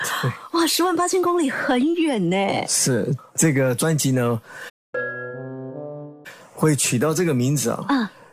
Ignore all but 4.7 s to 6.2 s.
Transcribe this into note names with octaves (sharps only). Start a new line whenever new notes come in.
B2 B4 D5
C3
D3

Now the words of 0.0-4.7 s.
》。哇，十万八千公里很远呢。是这个专辑呢，